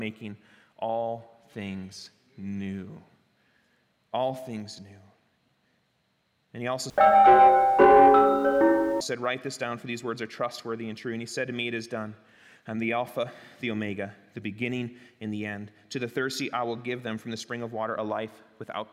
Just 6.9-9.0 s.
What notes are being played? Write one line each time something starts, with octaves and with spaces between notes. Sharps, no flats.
D5 D#5 G5 E6
F#4 C5 D5 G5 E6
C#4 F#4 G#4 C#5 B5
E6
C#5
E4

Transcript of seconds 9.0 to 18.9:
said, Write this down, for these words are trustworthy and true. And he said to me, It is done. I'm the Alpha, the Omega, the beginning and the end. To the thirsty, I will give them from the spring of water a life without